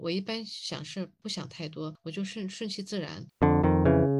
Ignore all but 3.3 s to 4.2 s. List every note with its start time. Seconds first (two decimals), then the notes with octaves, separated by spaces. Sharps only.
3.42 F2 D3
3.63 F2 D#3
3.85 C#3 E3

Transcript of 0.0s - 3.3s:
我一般想事不想太多，我就顺顺其自然。